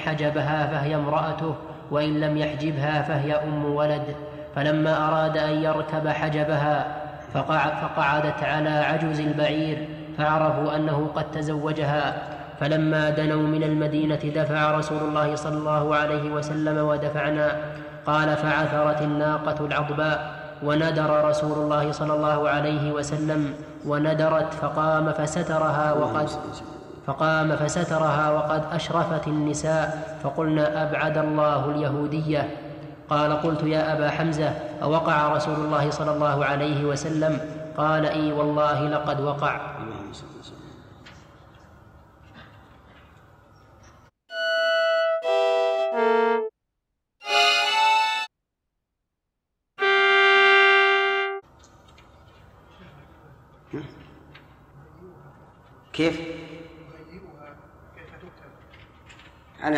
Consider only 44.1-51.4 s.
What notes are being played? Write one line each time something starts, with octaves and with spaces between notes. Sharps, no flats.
E5 F#6
G4 B4 E5
A#3 A4
G#4 D5 F5 D#6 F6 F#6
F#5 A5 E6
G4 F5